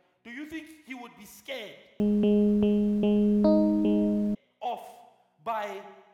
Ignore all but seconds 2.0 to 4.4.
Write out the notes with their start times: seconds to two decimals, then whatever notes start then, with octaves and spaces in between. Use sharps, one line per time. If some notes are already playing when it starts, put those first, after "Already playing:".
Already playing: G#3
2.23 G#3
2.63 G#3
3.03 G#3
3.44 D#4
3.85 G#3